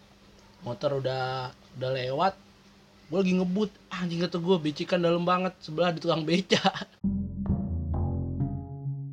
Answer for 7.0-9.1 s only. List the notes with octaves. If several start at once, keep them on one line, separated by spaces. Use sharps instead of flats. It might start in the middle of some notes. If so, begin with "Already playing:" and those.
F1 G3
E2 C#3 G3
F1
C#3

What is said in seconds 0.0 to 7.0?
Motor udah udah lewat gue lagi ngebut. Ah, anjing kata gue becikan dalam banget sebelah di tukang beca.